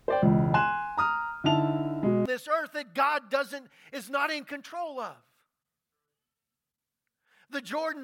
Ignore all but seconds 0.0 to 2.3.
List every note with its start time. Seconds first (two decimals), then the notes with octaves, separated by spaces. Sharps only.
0.08 C5 D5 G5
0.22 E1 C#2
0.54 G#5 C6 F#6 E7
0.97 A#5 D#6 F6
1.44 D3 D#4 E4 A5 F7
2.03 B2 G#3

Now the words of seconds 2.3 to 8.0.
this earth that God doesn't is not in control of. The Jordan